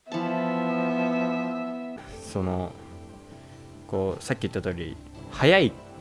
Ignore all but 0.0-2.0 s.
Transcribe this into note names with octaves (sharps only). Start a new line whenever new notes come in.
E3 F3 B3 E5 A5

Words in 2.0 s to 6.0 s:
そのこうさっき言った通り速い